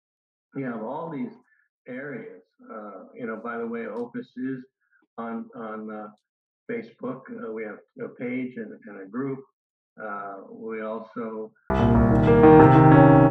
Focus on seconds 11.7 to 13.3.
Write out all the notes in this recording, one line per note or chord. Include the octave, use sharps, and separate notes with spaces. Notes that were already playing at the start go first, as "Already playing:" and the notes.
Already playing: C2
A#2
C2
D#3
A#3
D#3
C3
D#3
C#4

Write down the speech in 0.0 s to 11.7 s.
You have all these areas. Uh, you know, by the way, Opus is on on uh, Facebook. Uh, we have a page and, and a group. Uh, we also